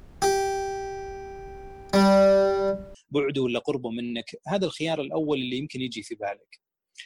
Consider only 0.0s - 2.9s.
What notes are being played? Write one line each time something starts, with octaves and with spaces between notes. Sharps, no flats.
G4
G3